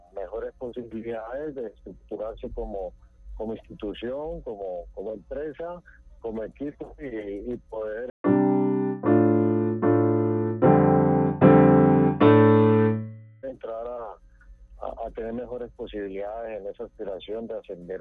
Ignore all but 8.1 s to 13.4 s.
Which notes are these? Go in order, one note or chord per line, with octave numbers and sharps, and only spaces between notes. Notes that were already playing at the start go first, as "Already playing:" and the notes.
C3 G3 D4
A2 A3 D4 F4
A2 A3 D4 F4
F2 D3 G3 C4
F2 D3 G3 C4
A2 A3 D4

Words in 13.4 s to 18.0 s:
entrar a, a, tener mejores posibilidades en esa aspiración de ascender